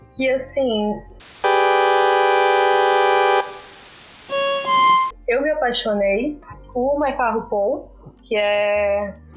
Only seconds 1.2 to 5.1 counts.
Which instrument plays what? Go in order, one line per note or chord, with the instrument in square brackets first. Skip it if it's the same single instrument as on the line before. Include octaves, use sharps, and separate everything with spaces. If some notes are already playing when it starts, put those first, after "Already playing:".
[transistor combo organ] G4 G#4 B4 D5 G5
[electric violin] C#5
C6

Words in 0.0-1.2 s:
que, assim,